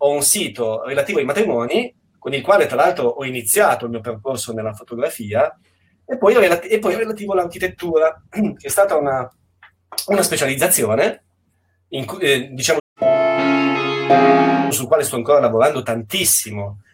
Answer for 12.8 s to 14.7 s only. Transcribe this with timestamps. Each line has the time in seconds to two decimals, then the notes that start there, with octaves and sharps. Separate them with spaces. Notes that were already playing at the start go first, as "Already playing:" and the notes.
13.02 C#3 F4 A4 E5
13.38 C#4
13.75 G#4
14.10 E3 G3 C4 C#4 F4 G#4 F5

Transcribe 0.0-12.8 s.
ho un sito relativo ai matrimoni con il quale tra l'altro ho iniziato il mio percorso nella fotografia, e poi, relati- e poi relativo all'architettura, che è stata una, una specializzazione, cui, eh, diciamo